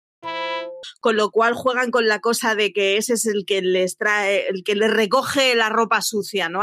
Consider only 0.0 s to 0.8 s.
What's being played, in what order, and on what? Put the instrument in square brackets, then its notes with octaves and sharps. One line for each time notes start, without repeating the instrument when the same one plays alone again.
[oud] F3 [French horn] E4 [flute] B5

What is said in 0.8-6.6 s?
con lo cual juegan con la cosa de que ese es el que les trae, el que les recoge la ropa sucia, ¿no?